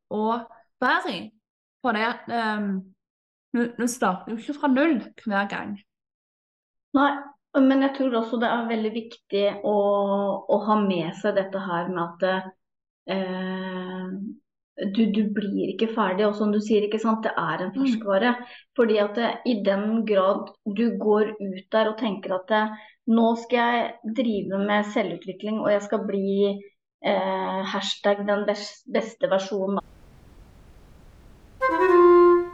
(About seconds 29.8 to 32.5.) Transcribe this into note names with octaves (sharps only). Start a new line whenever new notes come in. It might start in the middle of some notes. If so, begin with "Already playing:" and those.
C5
E4
F#4
F4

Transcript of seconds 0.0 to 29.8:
å være i. For det at um, du, du starter jo ikke fra null hver gang. Nei, men jeg tror også det er veldig viktig å, å ha med seg dette her med at eh, du, du blir ikke ferdig. Og som du sier, ikke sant, det er en Mm. ferskvare. Fordi at det, i den grad du går ut der og tenker at det, nå skal jeg drive med selvutvikling og jeg skal bli eh, hashtag den beste versjonen